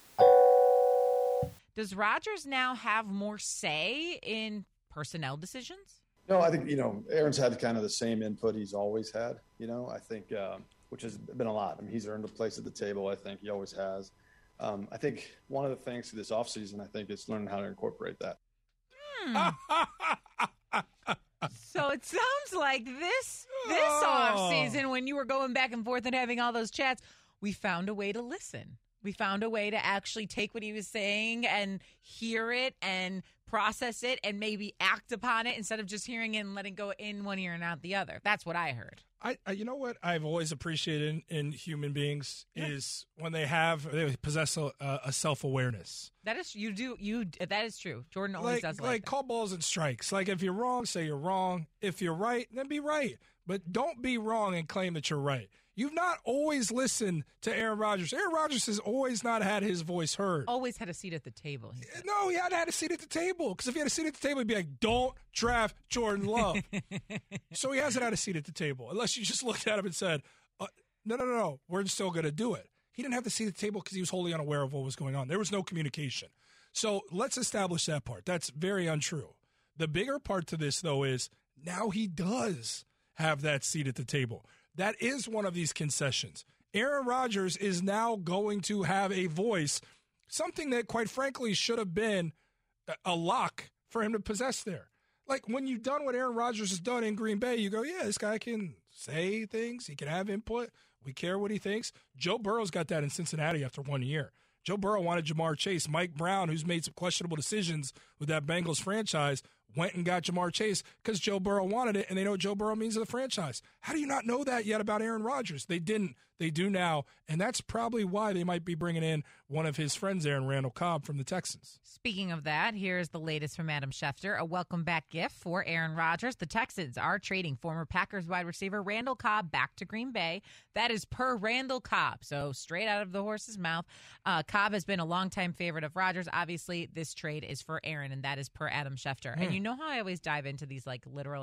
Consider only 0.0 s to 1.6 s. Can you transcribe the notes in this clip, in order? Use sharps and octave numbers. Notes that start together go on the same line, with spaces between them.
B4 C#5 F#5 G5